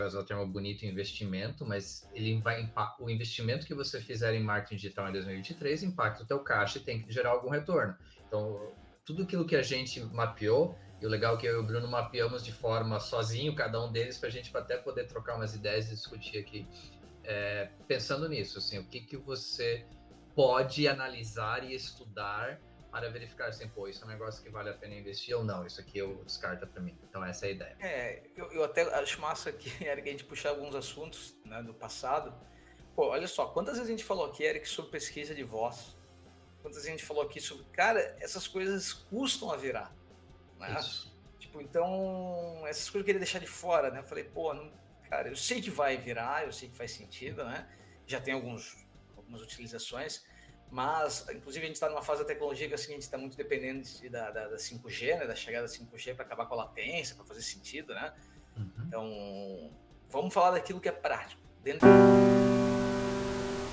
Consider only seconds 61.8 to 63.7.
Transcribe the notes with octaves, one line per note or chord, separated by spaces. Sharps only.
B2 G3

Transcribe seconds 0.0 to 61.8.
vai usar o termo bonito investimento, mas ele vai o investimento que você fizer em marketing digital em 2023 impacta o teu caixa e tem que gerar algum retorno. Então, tudo aquilo que a gente mapeou e o legal é que eu e o Bruno mapeamos de forma sozinho, cada um deles, para a gente até poder trocar umas ideias e discutir aqui. É, pensando nisso, assim, o que, que você pode analisar e estudar para verificar assim, pô, isso é um negócio que vale a pena investir ou não, isso aqui eu descarta para mim. Então essa é a ideia. É, eu, eu até acho massa que, Eric, a gente puxar alguns assuntos né, do passado. Pô, olha só, quantas vezes a gente falou aqui, Eric, sobre pesquisa de voz? Quantas vezes a gente falou aqui sobre, cara, essas coisas custam a virar. Né? Tipo, então, essas coisas eu queria deixar de fora, né? Eu falei, pô, não, cara, eu sei que vai virar, eu sei que faz sentido, né? Já tem alguns, algumas utilizações, mas, inclusive, a gente está numa fase da tecnologia que assim, a gente está muito dependente da, da, da, 5G, né? Da chegada da 5G para acabar com a latência, para fazer sentido, né? Uhum. Então, vamos falar daquilo que é prático, dentro